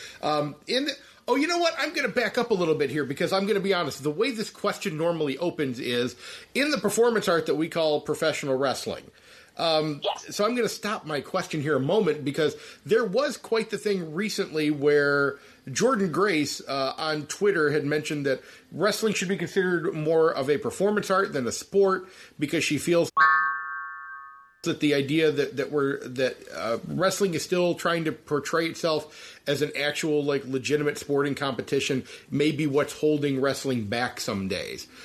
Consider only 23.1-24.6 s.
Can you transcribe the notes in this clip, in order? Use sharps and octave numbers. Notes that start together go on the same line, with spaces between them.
C#6 D#6 F6 G6 A6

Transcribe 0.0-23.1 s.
Um, in the, oh, you know what? I'm going to back up a little bit here because I'm going to be honest. The way this question normally opens is in the performance art that we call professional wrestling. Yes. So I'm going to stop my question here a moment because there was quite the thing recently where Jordan Grace uh, on Twitter had mentioned that wrestling should be considered more of a performance art than a sport because she feels